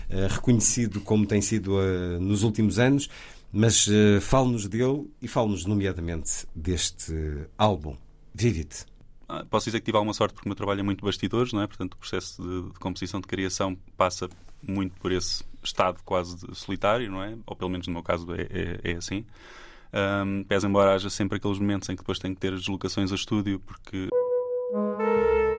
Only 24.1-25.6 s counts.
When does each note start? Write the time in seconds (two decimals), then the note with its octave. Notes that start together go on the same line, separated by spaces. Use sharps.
24.12 B4
24.72 G#3
24.99 A4 A#4
25.16 C2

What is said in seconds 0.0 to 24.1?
reconhecido como tem sido nos últimos anos. Mas uh, fale-nos dele e fale-nos, nomeadamente, deste álbum. Vivid. Ah, posso dizer que tive alguma sorte porque o meu trabalho é muito bastidores, não é? Portanto, o processo de, de composição, de criação passa muito por esse estado quase solitário, não é? Ou pelo menos no meu caso é, é, é assim. Um, pese embora haja sempre aqueles momentos em que depois tenho que ter deslocações a estúdio, porque